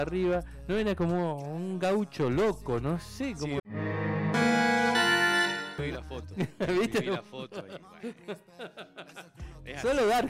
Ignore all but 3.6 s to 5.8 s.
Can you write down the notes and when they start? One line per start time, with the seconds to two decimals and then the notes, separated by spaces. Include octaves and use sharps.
3.72 G#2 D#3 E3
4.34 A#3 B4 F#5 G#5
4.95 D3 G3 F4 A#4 A5 F#6 A6 B6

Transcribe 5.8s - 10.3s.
vi la foto. ¿Viste? Vi la foto ahí. bueno. Solo